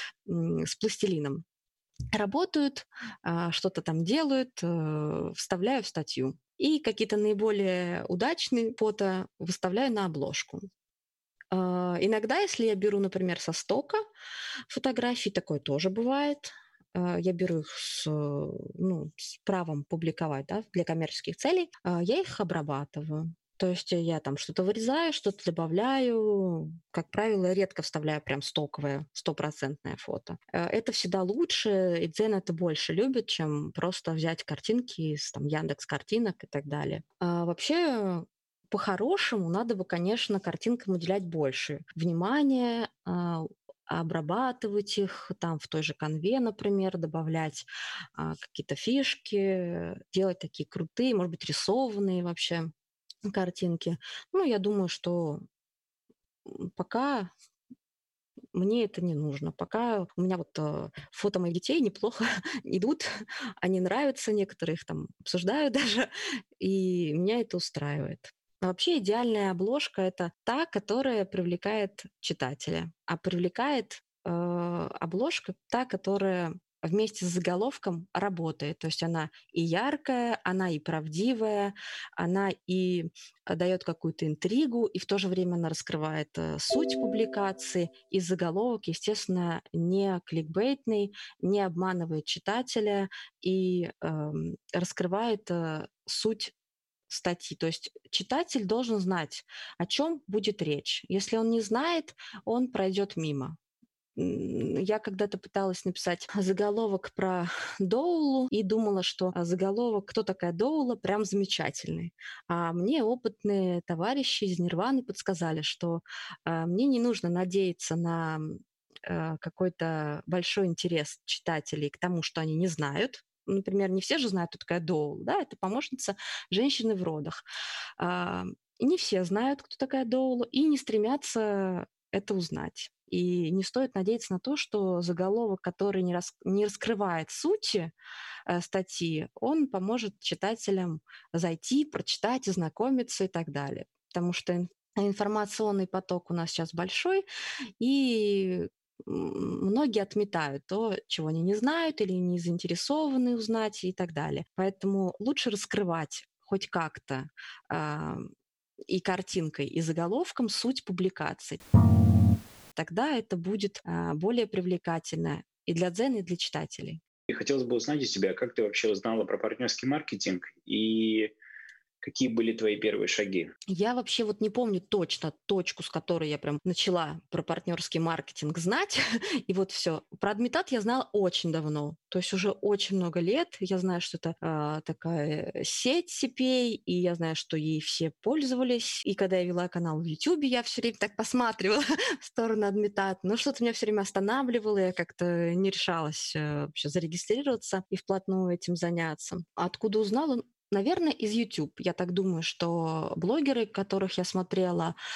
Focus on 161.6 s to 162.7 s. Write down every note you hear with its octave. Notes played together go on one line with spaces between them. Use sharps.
F#2 A2 D#3 A#3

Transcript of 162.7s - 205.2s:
Тогда это будет а, более привлекательно и для дзен, и для читателей. И хотелось бы узнать у тебя, как ты вообще узнала про партнерский маркетинг и Какие были твои первые шаги? Я вообще вот не помню точно точку, с которой я прям начала про партнерский маркетинг знать. И вот все. Про Адмитат я знала очень давно. То есть уже очень много лет. Я знаю, что это э, такая сеть CPA, и я знаю, что ей все пользовались. И когда я вела канал в YouTube, я все время так посматривала в сторону Адмитат. Но что-то меня все время останавливало. Я как-то не решалась э, вообще зарегистрироваться и вплотную этим заняться. Откуда узнала? Наверное, из YouTube. Я так думаю, что блогеры, которых я смотрела